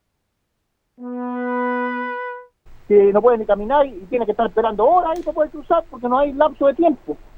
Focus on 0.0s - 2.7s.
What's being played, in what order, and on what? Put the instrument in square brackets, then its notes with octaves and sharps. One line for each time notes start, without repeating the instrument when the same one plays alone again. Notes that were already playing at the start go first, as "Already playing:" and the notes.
[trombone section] B3
[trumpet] B4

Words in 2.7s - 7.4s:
que no pueden ni caminar y tienen que estar esperando horas ahí para poder cruzar porque no hay lapso de tiempo.